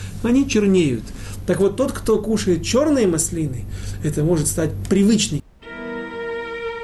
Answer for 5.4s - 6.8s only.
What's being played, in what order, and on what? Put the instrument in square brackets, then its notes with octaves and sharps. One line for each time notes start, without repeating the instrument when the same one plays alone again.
[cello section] E3 G3 B3 E4 A#4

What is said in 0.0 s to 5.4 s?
они чернеют. Так вот, тот, кто кушает черные маслины, это может стать привычный